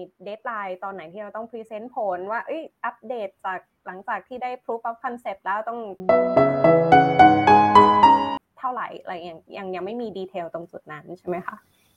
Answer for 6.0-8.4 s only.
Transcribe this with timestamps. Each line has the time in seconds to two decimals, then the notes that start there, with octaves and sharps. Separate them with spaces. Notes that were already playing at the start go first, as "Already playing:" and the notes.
Already playing: F#3
6.09 B3 E5
6.36 C#3 E5
6.64 E3 E5
6.92 C#3 F#5
7.19 G#2 F#5
7.47 G#3 G#5
7.75 G#3 B5
8.03 C#4 A#5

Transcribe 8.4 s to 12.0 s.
เท่าไหร่อะไรอย่างยังยังไม่มีดีเทลตรงจุดนั้นใช่ไหมคะ